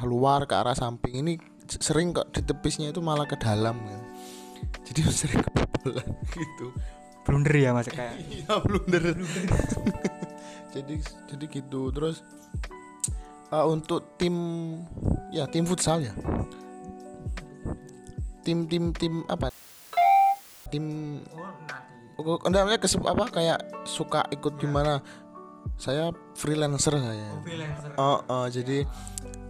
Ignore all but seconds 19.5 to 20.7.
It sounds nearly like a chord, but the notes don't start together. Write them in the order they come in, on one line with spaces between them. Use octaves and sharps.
E6 F5 G5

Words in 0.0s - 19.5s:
luar ke arah samping. Ini sering kok ditepisnya itu malah ke dalam gitu. jadi sering kebobolan gitu. Blunder ya mas kayak. Iya blunder. Jadi jadi gitu. Terus uh, untuk tim ya tim futsal ya tim tim tim apa